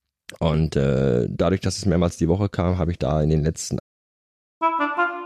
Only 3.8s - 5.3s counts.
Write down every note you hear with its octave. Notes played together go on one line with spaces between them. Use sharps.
E4
D4
F4